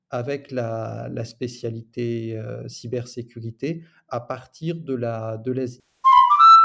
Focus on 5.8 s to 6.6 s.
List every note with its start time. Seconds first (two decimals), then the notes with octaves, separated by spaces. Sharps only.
6.05 C6
6.12 B5
6.30 D6
6.39 E6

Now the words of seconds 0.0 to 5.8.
avec la, spécialité euh, cybersécurité à partir de la, de la